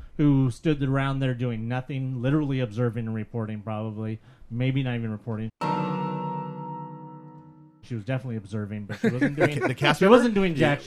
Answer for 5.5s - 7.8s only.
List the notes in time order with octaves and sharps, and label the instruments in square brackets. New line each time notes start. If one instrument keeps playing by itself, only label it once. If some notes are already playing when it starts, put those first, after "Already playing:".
[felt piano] D3 F#3 B3 [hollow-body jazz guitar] D#3 D4 [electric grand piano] A#5 E6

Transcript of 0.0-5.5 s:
who stood around there doing nothing, literally observing and reporting, probably maybe not even reporting.